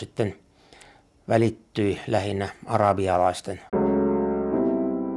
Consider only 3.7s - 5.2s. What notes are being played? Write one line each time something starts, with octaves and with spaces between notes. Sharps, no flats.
C#2 C#3 F#3 A3
B2 G3 C4 E4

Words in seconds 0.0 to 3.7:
sitten välittyi lähinnä arabialaisten